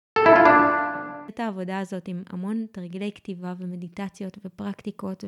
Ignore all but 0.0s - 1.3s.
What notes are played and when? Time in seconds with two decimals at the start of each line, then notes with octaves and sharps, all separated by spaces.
0.16 A4
0.26 E4
0.36 F4
0.45 D4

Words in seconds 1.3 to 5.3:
את העבודה הזאת עם המון תרגילי כתיבה ומדיטציות ופרקטיקות,